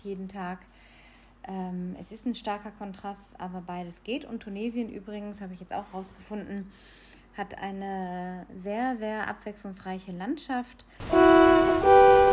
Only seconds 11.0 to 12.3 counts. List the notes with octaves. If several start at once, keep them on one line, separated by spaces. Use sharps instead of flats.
E4 F#4
G4 B4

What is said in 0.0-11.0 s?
jeden Tag. Ähm, es ist ein starker Kontrast, aber beides geht. Und Tunesien übrigens, habe ich jetzt auch rausgefunden, hat eine sehr, sehr abwechslungsreiche Landschaft